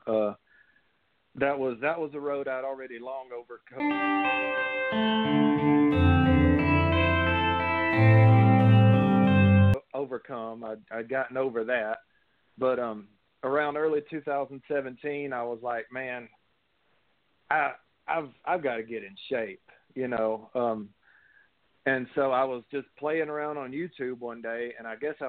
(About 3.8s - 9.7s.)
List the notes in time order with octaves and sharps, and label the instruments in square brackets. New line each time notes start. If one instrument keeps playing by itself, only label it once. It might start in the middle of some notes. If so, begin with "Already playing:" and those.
Already playing: [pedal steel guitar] D4
G4
C5
C5
A3
D3
D3
[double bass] F2 [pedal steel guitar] C4
[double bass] E2 [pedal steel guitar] D3
[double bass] F2 [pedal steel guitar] E4
[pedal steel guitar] C5
A4
E4
[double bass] A2 [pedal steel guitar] C4
[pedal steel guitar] G3
[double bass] A2 [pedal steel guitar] C4
[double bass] D3 [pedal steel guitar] G3
[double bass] G2 [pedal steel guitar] C5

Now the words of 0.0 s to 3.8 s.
Uh that was that was a road I'd already long over